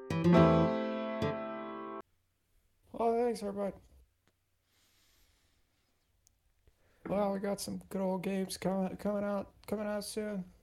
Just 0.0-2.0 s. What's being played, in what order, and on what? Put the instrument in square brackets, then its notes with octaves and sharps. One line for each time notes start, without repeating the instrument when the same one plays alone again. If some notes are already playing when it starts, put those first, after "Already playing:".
Already playing: [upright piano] C3
[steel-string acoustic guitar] E3
F3
[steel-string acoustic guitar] E2 E3 [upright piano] A3 C4 E4 G4
[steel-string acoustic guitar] D3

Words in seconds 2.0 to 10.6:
Oh, thanks, everybody. Well, we got some good old games coming coming out coming out soon.